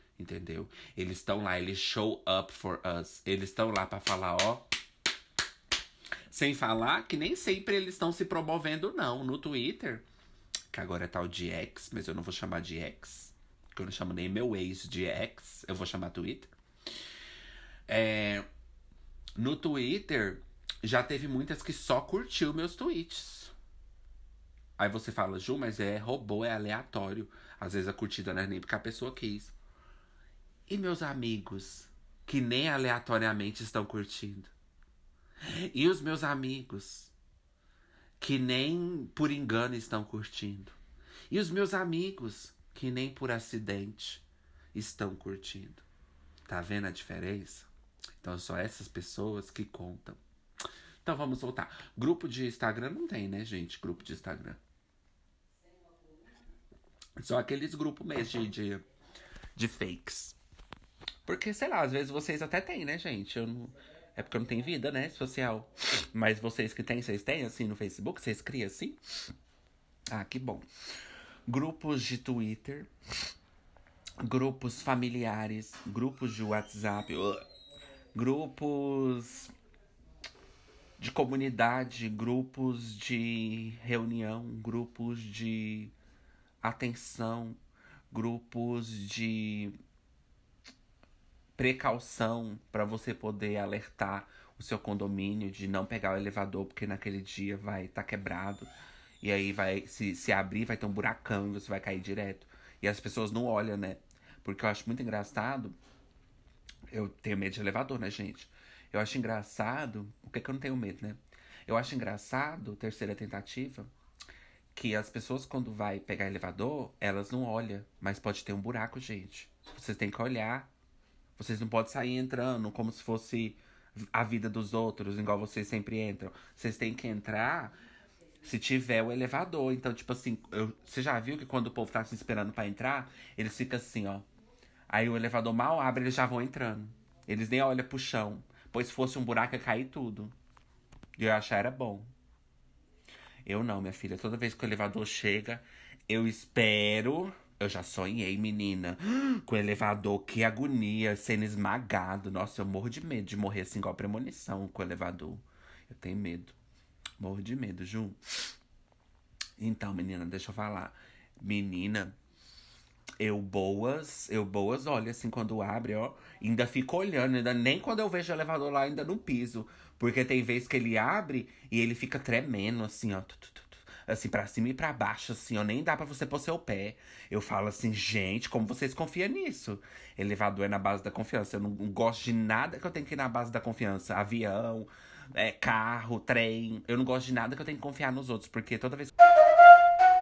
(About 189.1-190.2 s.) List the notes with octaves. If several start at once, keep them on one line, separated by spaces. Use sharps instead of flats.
F5
D#5
E5
F5
F#5